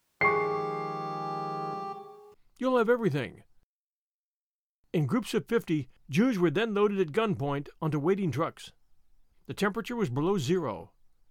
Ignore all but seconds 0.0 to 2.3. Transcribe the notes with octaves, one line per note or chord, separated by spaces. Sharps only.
D#3 F3 G#3 G4 G#4 C#6 C7